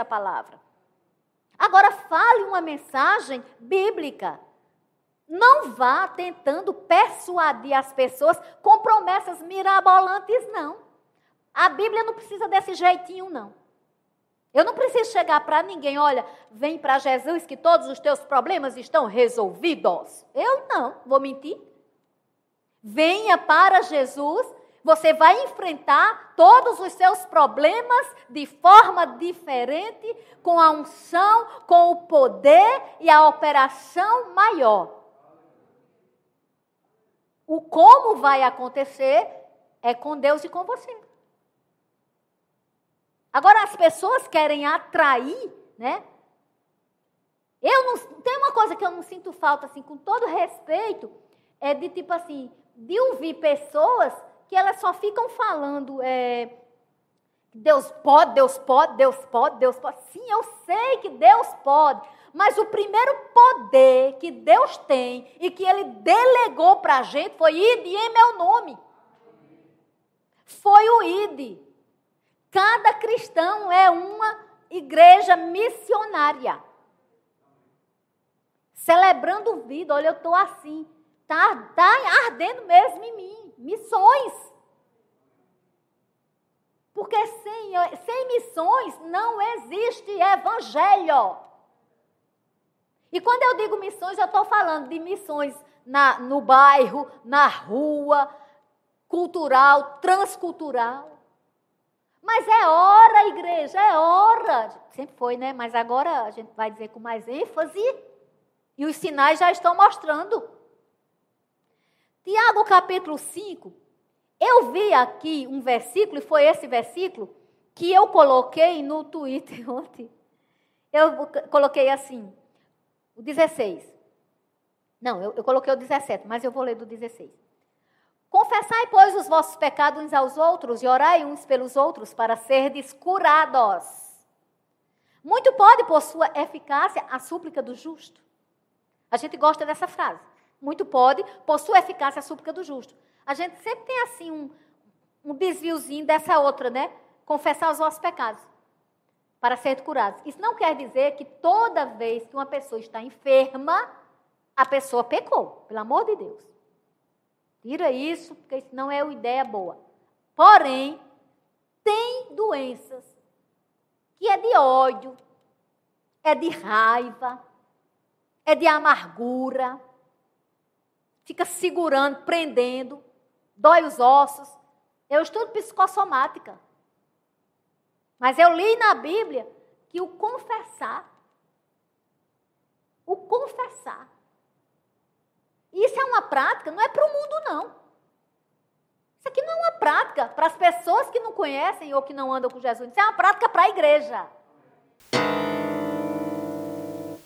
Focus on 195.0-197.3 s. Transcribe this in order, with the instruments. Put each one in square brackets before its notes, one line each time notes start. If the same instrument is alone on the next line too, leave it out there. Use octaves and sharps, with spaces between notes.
[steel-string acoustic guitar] G#2 D#3 E3 D4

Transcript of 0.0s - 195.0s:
palavra. Agora, fale uma mensagem bíblica. Não vá tentando persuadir as pessoas com promessas mirabolantes, não. A Bíblia não precisa desse jeitinho, não. Eu não preciso chegar para ninguém, olha, vem para Jesus que todos os teus problemas estão resolvidos. Eu não, vou mentir. Venha para Jesus, você vai enfrentar todos os seus problemas de forma diferente, com a unção, com o poder e a operação maior. O como vai acontecer é com Deus e com você. Agora as pessoas querem atrair, né? Eu não tem uma coisa que eu não sinto falta assim, com todo respeito, é de tipo assim, de ouvir pessoas que elas só ficam falando é, Deus pode, Deus pode, Deus pode, Deus pode. Sim, eu sei que Deus pode, mas o primeiro poder que Deus tem e que Ele delegou para a gente foi ide em meu nome. Foi o ide. Cada cristão é uma igreja missionária. Celebrando vida, olha, eu estou assim. Está tá ardendo mesmo em mim. Missões. Porque sem, sem missões não existe evangelho. E quando eu digo missões, eu estou falando de missões na, no bairro, na rua, cultural, transcultural. Mas é hora, igreja, é hora. Sempre foi, né? Mas agora a gente vai dizer com mais ênfase. E os sinais já estão mostrando. Tiago capítulo 5, eu vi aqui um versículo, e foi esse versículo que eu coloquei no Twitter ontem. Eu coloquei assim, o 16. Não, eu, eu coloquei o 17, mas eu vou ler do 16. Confessai, pois, os vossos pecados uns aos outros e orai uns pelos outros para serdes curados. Muito pode, por sua eficácia, a súplica do justo. A gente gosta dessa frase muito pode, por sua eficácia, a súplica do justo. A gente sempre tem assim um, um desviozinho dessa outra, né? Confessar os vossos pecados para ser curados. Isso não quer dizer que toda vez que uma pessoa está enferma, a pessoa pecou, pelo amor de Deus. Tira isso, porque isso não é uma ideia boa. Porém, tem doenças que é de ódio, é de raiva, é de amargura, fica segurando, prendendo, dói os ossos. Eu estudo psicossomática. Mas eu li na Bíblia que o confessar, o confessar, isso é uma prática, não é para o mundo, não. Isso aqui não é uma prática para as pessoas que não conhecem ou que não andam com Jesus. Isso é uma prática para a igreja.